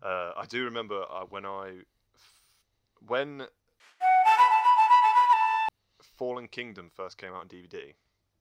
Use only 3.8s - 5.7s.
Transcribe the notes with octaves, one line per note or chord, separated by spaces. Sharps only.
F#5
A5
B5
A5
B5
A5
B5
A5
B5
B5
A5